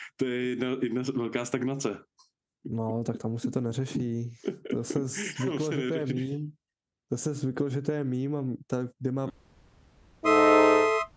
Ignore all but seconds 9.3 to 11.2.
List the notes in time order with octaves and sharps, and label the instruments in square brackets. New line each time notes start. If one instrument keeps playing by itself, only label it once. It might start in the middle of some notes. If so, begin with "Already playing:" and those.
[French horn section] G#2 D#4 [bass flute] A4 [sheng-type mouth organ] E5 C6 D#6